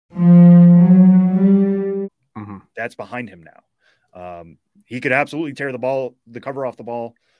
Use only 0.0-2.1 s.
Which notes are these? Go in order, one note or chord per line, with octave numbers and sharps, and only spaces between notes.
F3
F#3
G3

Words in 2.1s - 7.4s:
Mm-hmm. That's behind him now. Um, he could absolutely tear the ball, the cover off the ball,